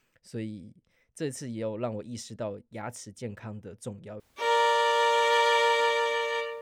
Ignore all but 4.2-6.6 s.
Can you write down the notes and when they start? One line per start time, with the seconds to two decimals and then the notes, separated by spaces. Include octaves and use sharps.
4.40 A#4 D5